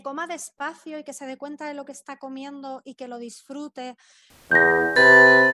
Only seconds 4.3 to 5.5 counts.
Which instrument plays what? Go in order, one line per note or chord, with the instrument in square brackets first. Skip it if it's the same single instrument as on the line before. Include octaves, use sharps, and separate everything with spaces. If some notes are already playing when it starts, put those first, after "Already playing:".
[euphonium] E2 [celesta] G6 A#6
[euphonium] C3 [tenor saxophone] B4 [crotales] A6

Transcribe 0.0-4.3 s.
coma despacio y que se dé cuenta de lo que está comiendo y que lo disfrute.